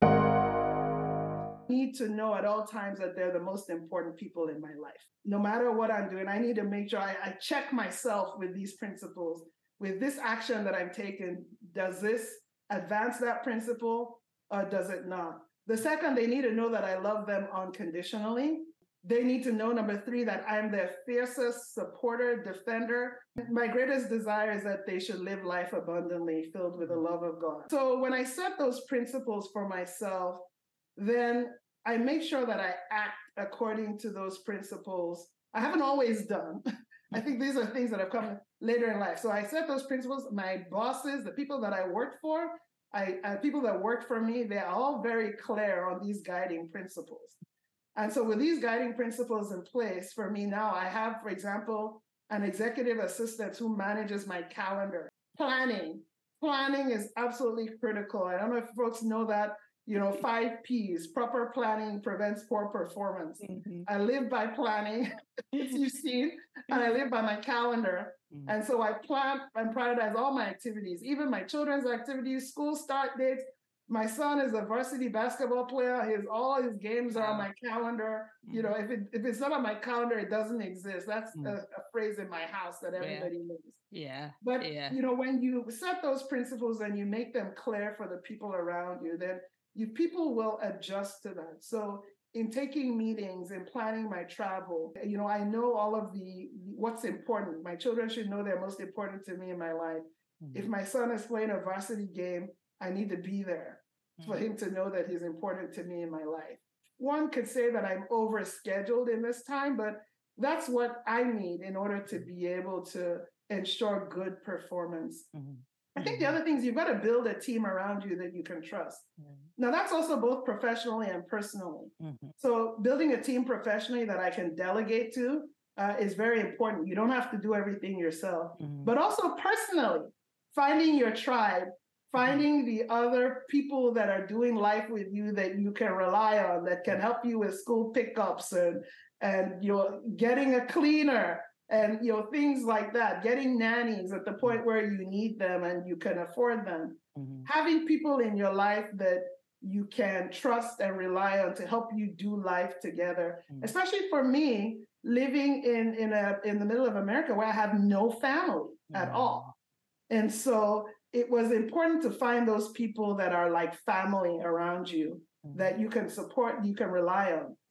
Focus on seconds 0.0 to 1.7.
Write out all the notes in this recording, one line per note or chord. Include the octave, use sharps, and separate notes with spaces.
G#1 G#3 A#4 F#5 C6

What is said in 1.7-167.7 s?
need to know at all times that they're the most important people in my life. No matter what I'm doing, I need to make sure I, I check myself with these principles. With this action that I'm taking, does this advance that principle or does it not? The second, they need to know that I love them unconditionally. They need to know, number three, that I'm their fiercest supporter, defender. My greatest desire is that they should live life abundantly, filled with the mm-hmm. love of God. So when I set those principles for myself, then I make sure that I act according to those principles. I haven't always done. I think these are things that have come later in life. So I set those principles. My bosses, the people that I work for, I, I, people that work for me, they're all very clear on these guiding principles. And so with these guiding principles in place, for me now, I have, for example, an executive assistant who manages my calendar. Planning. Planning is absolutely critical. I don't know if folks know that you know, five P's, proper planning prevents poor performance. Mm-hmm. I live by planning, as you've seen, and I live by my calendar. Mm-hmm. And so I plan and prioritize all my activities, even my children's activities, school start dates. My son is a varsity basketball player. His all his games are on my calendar. Mm-hmm. You know, if it if it's not on my calendar, it doesn't exist. That's mm. a, a, phrase in my house that everybody yeah. knows. Yeah. But yeah. you know, when you set those principles and you make them clear for the people around you, then you people will adjust to that. So in taking meetings and planning my travel, you know, I know all of the what's important. My children should know they're most important to me in my life. Mm-hmm. If my son is playing a varsity game, I need to be there mm-hmm. for him to know that he's important to me in my life. One could say that I'm overscheduled in this time, but that's what I need in order to be able to ensure good performance. Mm-hmm. I think the mm-hmm. other thing is you've got to build a team around you that you can trust. Mm-hmm. Now, that's also both professionally and personally. Mm-hmm. So, building a team professionally that I can delegate to uh, is very important. You don't have to do everything yourself, mm-hmm. but also personally, finding your tribe, finding the other people that are doing life with you that you can rely on, that can help you with school pickups and and you're getting a cleaner and you know things like that getting nannies at the point where you need them and you can afford them mm-hmm. having people in your life that you can trust and rely on to help you do life together mm-hmm. especially for me living in in a in the middle of america where i have no family mm-hmm. at all and so it was important to find those people that are like family around you mm-hmm. that you can support you can rely on